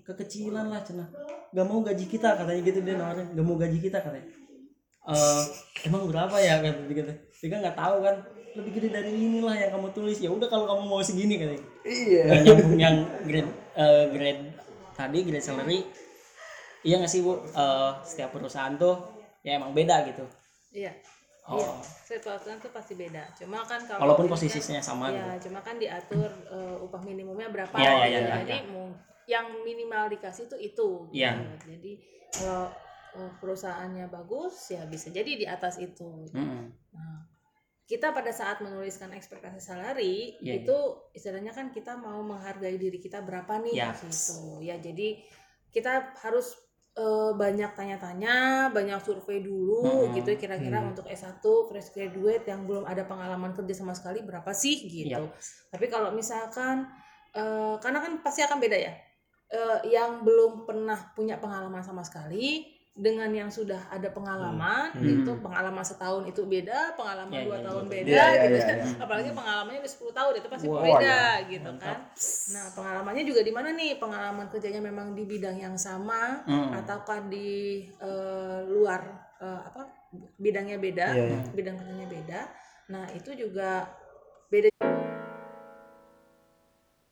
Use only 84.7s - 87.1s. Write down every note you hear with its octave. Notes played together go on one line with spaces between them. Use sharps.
E3 A3 B3 C#4 A#4 C5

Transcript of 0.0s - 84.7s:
Kekecilan lah cina. Gak mau gaji kita katanya gitu dia nawarin. Gak mau gaji kita katanya. Eh emang berapa ya kata dia gitu. Dika nggak tahu kan. Lebih gede dari inilah yang kamu tulis. Ya udah kalau kamu mau segini katanya. Iya. Nggak nyambung yang grade eh, grade tadi grade salary. Iya nggak sih bu? Eh, setiap perusahaan tuh ya emang beda gitu. Iya. Oh. Iya, situasinya tuh pasti beda. Cuma kan kalau walaupun posisinya sama Ya, gitu cuma kan diatur eh, upah minimumnya berapa. Iya, iya, gitu. iya, iya, Jadi mau- yang minimal dikasih tuh itu. gitu. Iya. Jadi kalau eh, perusahaannya bagus ya bisa jadi di atas itu. Mm-mm. Nah, kita pada saat menuliskan ekspektasi salari Iya, itu istilahnya kan kita mau menghargai diri kita berapa nih Iya. gitu. Ya jadi kita harus eh, banyak tanya-tanya, banyak survei dulu Mm-mm. gitu kira-kira Hmm. untuk S1 fresh graduate yang belum ada pengalaman kerja sama sekali berapa sih gitu. Iya. Tapi kalau misalkan eh, karena kan pasti akan beda ya. Eh, yang belum pernah punya pengalaman sama sekali dengan yang sudah ada pengalaman Hmm. itu pengalaman setahun itu beda pengalaman Iya, dua iya, tahun iya. beda iya, gitu iya, kan. iya. apalagi pengalamannya udah 10 tahun itu pasti Wah, beda iya. gitu Mantap. kan nah pengalamannya juga di mana nih pengalaman kerjanya memang di bidang yang sama Mm. ataukah di eh, luar eh, apa bidangnya beda Iya, iya. bidang kerjanya beda nah itu juga beda